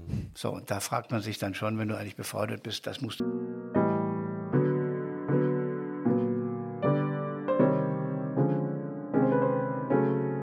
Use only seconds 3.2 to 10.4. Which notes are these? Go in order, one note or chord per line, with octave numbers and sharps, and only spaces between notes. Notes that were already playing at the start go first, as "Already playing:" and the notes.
Already playing: B2 F#3 A#3
A2 E3 G3 D#5
D3 F#3 B3
D3 F#3 B3
A#2 F#3 B3
D3 G3 B3 D5
C5
C3 D#3 G3 C4 C#5
D3 F3 G#3 C#4
C3 D#3 G#3 C#4 C#5
C5
B4
C5
C#3 F#3 A3 C#4